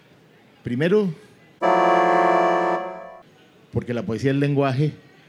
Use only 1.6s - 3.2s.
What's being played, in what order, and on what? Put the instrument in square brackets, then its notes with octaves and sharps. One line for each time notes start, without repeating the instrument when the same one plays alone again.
[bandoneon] F3 F#3 A3 E4 D5